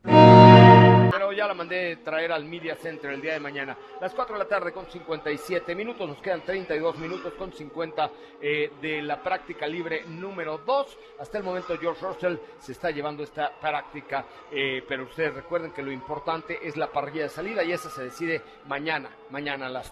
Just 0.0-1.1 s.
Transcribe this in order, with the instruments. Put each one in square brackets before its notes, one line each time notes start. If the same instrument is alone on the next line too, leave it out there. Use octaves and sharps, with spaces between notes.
[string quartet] A#2 F#3 A#3 D#4